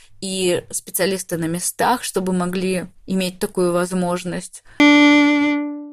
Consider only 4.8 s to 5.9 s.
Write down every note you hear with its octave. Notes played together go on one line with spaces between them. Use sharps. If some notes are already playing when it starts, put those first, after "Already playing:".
Already playing: D4